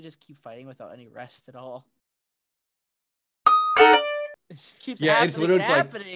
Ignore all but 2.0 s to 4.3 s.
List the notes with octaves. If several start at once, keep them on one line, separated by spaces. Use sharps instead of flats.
D#6
D#4 A4 F#5 F6
D5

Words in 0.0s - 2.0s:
just keep fighting without any rest at all.